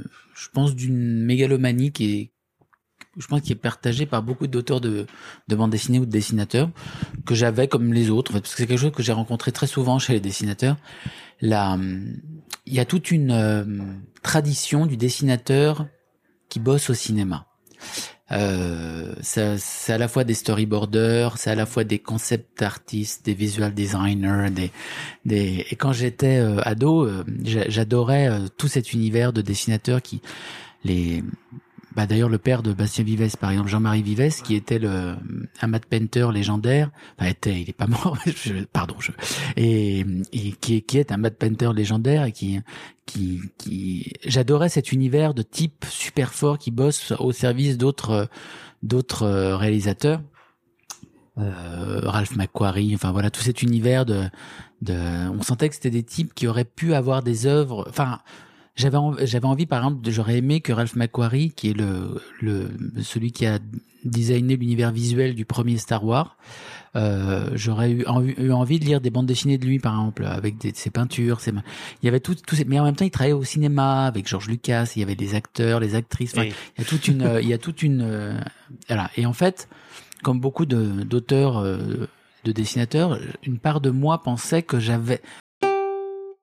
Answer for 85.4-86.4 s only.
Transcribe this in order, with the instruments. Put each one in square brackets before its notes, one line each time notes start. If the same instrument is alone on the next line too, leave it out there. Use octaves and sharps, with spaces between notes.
[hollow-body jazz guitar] G4